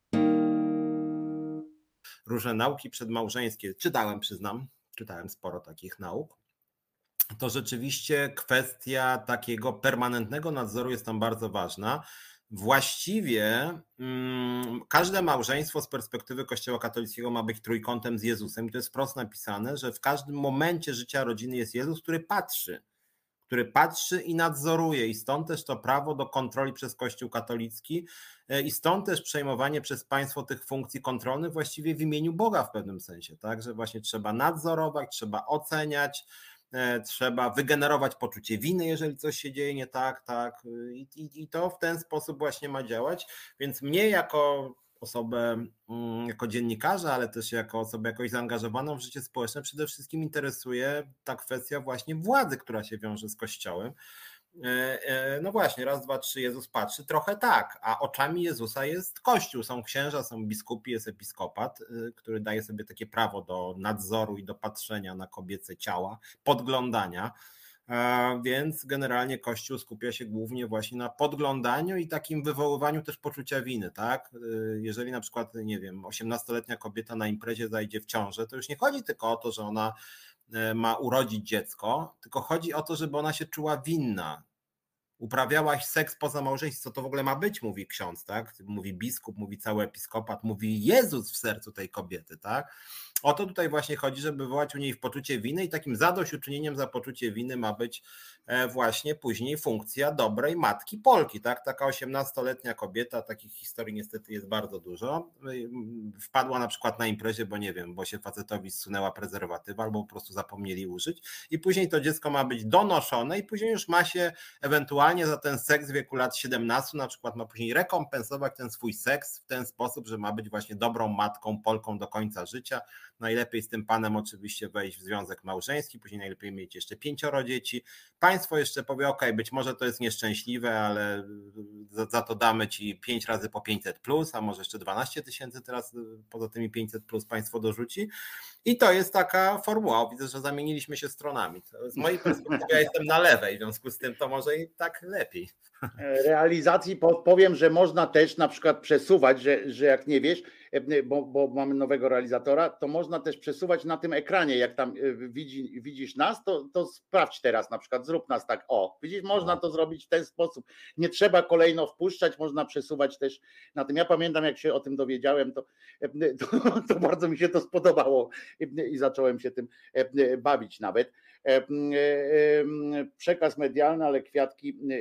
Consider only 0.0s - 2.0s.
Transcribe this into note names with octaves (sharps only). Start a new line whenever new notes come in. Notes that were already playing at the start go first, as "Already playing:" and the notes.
D#3 G3 A#3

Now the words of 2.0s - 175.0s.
różne nauki przedmałżeńskie, czytałem, przyznam, czytałem sporo takich nauk. To rzeczywiście kwestia takiego permanentnego nadzoru jest tam bardzo ważna właściwie hmm, każde małżeństwo z perspektywy Kościoła katolickiego ma być trójkątem z Jezusem. I to jest wprost napisane, że w każdym momencie życia rodziny jest Jezus, który patrzy, który patrzy i nadzoruje. I stąd też to prawo do kontroli przez Kościół katolicki e, i stąd też przejmowanie przez państwo tych funkcji kontrolnych właściwie w imieniu Boga w pewnym sensie, tak, że właśnie trzeba nadzorować, trzeba oceniać, trzeba wygenerować poczucie winy, jeżeli coś się dzieje nie tak, tak. I, i, i to w ten sposób właśnie ma działać. Więc mnie jako osobę, mm, jako dziennikarza, ale też jako osobę jakoś zaangażowaną w życie społeczne, przede wszystkim interesuje ta kwestia właśnie władzy, która się wiąże z Kościołem. E, e, no właśnie, raz, dwa, trzy, Jezus patrzy, trochę tak, a oczami Jezusa jest Kościół, są księża, są biskupi, jest episkopat, y, który daje sobie takie prawo do nadzoru i do patrzenia na kobiece ciała, podglądania, e, więc generalnie Kościół skupia się głównie właśnie na podglądaniu i takim wywoływaniu też poczucia winy, tak? Y, jeżeli na przykład, nie wiem, 18-letnia kobieta na imprezie zajdzie w ciążę, to już nie chodzi tylko o to, że ona ma urodzić dziecko, tylko chodzi o to, żeby ona się czuła winna. Uprawiałaś seks poza małżeństwem, co to w ogóle ma być, mówi ksiądz, tak? Mówi biskup, mówi cały episkopat, mówi Jezus w sercu tej kobiety, tak? O to tutaj właśnie chodzi, żeby wywołać u niej poczucie winy i takim zadośćuczynieniem za poczucie winy ma być e, właśnie później funkcja dobrej matki Polki, tak? Taka 18-letnia kobieta, takich historii niestety jest bardzo dużo. Wpadła na przykład na imprezie, bo nie wiem, bo się facetowi zsunęła prezerwatywa albo po prostu zapomnieli użyć i później to dziecko ma być donoszone i później już ma się ewentualnie za ten seks w wieku lat 17 na przykład ma później rekompensować ten swój seks w ten sposób, że ma być właśnie dobrą matką Polką do końca życia, Najlepiej z tym panem oczywiście wejść w związek małżeński, później najlepiej mieć jeszcze pięcioro dzieci. Państwo jeszcze powie, ok, być może to jest nieszczęśliwe, ale za, za to damy ci 5 razy po 500 plus, a może jeszcze 12 tysięcy teraz poza tymi 500 plus państwo dorzuci. I to jest taka formuła. Widzę, że zamieniliśmy się stronami. Z mojej perspektywy ja jestem na lewej, w związku z tym to może i tak lepiej. realizacji. Powiem, że można też na przykład przesuwać, że, że jak nie wiesz, e, bo, bo mamy nowego realizatora, to można też przesuwać na tym ekranie, jak tam e, widzi, widzisz nas, to, to sprawdź teraz na przykład, zrób nas tak, o, widzisz, można to zrobić w ten sposób, nie trzeba kolejno wpuszczać, można przesuwać też na tym, ja pamiętam jak się o tym dowiedziałem, to, e, to, to bardzo mi się to spodobało i zacząłem się tym bawić nawet, przekaz medialny, ale kwiatki